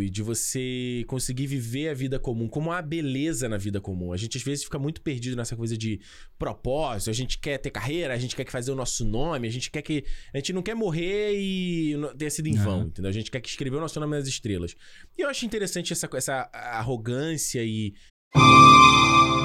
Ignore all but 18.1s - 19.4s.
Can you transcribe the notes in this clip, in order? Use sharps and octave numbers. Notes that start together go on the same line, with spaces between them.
D2 A2 C3 C6 D6 D#6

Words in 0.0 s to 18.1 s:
E de você conseguir viver a vida comum, como há beleza na vida comum. A gente às vezes fica muito perdido nessa coisa de propósito, a gente quer ter carreira, a gente quer que fazer o nosso nome, a gente quer que. A gente não quer morrer e ter sido em vão, entendeu? A gente quer que escrever o nosso nome nas estrelas. E eu acho interessante essa, essa arrogância e,